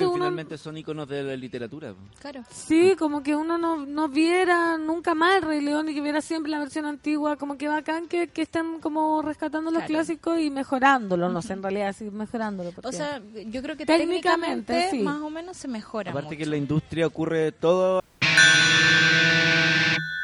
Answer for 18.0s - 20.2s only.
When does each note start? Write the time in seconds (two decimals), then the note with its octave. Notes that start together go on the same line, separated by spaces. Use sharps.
18.23 D#3 E3
18.37 F#6 G6 A6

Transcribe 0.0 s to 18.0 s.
que uno... finalmente son iconos de la literatura. Claro. Sí, como que uno no, no viera nunca más el Rey León y que viera siempre la versión antigua, como que bacán que, que estén como rescatando los Claro. clásicos y mejorándolo, no sé, en realidad sí, mejorándolo. porque- O sea, yo creo que Técnicamente, técnicamente, sí. más o menos se mejora Aparte mucho. que en la industria ocurre todo